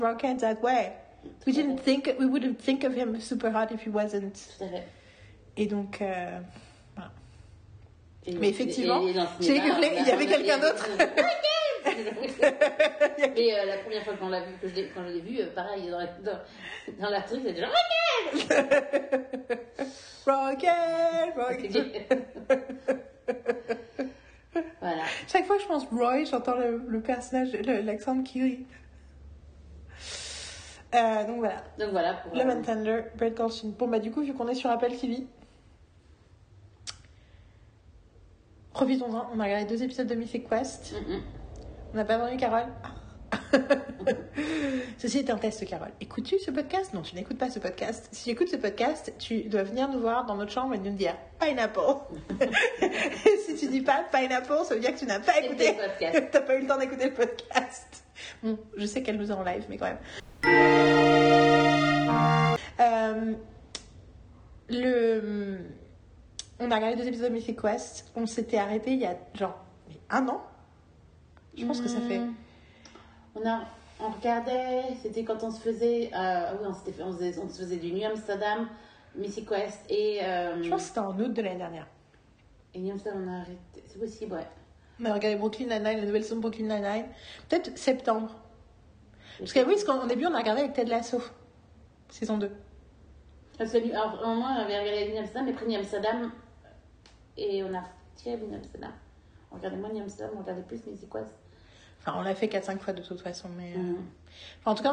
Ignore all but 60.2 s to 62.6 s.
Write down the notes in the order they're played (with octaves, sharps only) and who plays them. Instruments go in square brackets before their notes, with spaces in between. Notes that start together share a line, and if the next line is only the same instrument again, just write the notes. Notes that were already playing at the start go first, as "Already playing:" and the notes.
[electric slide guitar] D3 A5 [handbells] F4 B6 [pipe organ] A#4 [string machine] D#5 F5
[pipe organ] D#3 A#3 [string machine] F5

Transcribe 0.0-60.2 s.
Rock Kent that way. We didn't think, we wouldn't think of him super hot if he wasn't. Tout à fait. Et donc, euh, voilà. Mais effectivement, j'ai il y avait quelqu'un d'autre. Mais euh, la première fois qu'on l'a vu, que je quand je l'ai vu, euh, pareil, dans la, dans, dans la truc, c'était genre Rocket Rocket Voilà. Chaque fois que je pense Roy, j'entends le, le personnage, l'accent de Kiri. Euh, donc voilà. Donc voilà. Pour, Lemon euh... Tender, Bread Goldstein. Bon bah du coup, vu qu'on est sur Apple TV, profitons-en. On a regardé deux épisodes de Mythic Quest. Mm -hmm. On n'a pas vendu Carole Ceci est un test, Carole. Écoutes-tu ce podcast? Non, tu n'écoutes pas ce podcast. Si tu écoutes ce podcast, tu dois venir nous voir dans notre chambre et nous dire Pineapple. si tu dis pas Pineapple, ça veut dire que tu n'as pas écouté. tu n'as pas eu le temps d'écouter le podcast. Bon, je sais qu'elle nous est en live, mais quand même.